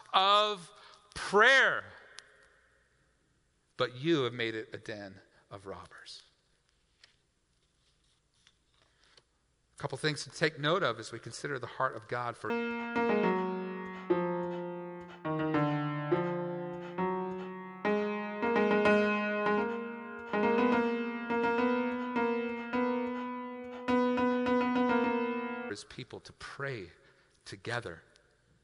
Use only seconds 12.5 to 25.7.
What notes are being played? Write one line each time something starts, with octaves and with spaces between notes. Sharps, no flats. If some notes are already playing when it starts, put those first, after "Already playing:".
Already playing: A#3
A#3
G#3
F#3
F3
D#3
D#3
D3
F3
F#3
G#3
A#3
G#3
G#3
G#3
G#3
A#3
G#3
A#3
B3
A#3
A#3
A#3
B3
A#3
B3
B3
B3
B3
B3
B3
A#3
A#3